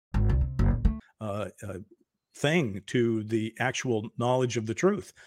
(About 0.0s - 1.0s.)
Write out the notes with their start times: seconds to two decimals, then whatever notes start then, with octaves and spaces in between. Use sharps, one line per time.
0.14 G#1
0.29 C2
0.41 C3
0.59 F#1
0.71 A#2
0.85 A3